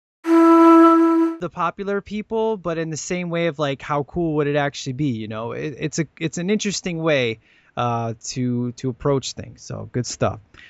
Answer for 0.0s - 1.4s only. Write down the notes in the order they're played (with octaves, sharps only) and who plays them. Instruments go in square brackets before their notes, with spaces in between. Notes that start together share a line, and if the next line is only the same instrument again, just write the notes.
[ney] E4